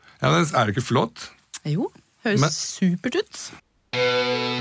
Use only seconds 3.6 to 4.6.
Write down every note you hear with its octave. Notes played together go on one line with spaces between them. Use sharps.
B2 B4
A4